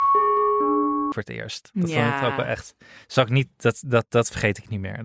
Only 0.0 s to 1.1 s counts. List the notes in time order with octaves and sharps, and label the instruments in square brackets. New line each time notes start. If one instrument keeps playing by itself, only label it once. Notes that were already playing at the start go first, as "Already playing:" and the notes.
Already playing: [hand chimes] C#6
G#4
G#4
D4
D4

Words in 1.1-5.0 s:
voor het eerst. Dat vond ik ook wel echt, zou ik niet, dat, dat, dat vergeet ik niet meer.